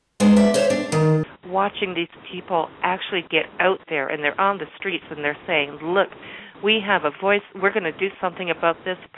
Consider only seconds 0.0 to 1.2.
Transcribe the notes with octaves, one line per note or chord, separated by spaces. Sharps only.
G#3 B3 D4 C5
D5 E5
C5 C#5 E5
D4
D#3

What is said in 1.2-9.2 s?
watching these people actually get out there and they're on the streets and they're saying, "Look, we have a voice. We're going to do something about this.